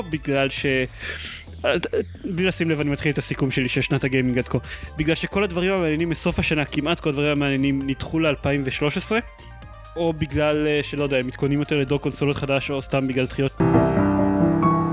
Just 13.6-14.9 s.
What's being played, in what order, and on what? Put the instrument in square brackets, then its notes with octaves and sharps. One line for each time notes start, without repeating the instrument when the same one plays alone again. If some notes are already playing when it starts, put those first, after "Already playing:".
Already playing: [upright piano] C2 C3 E3
C2
G2
G2
E3
E3 C#6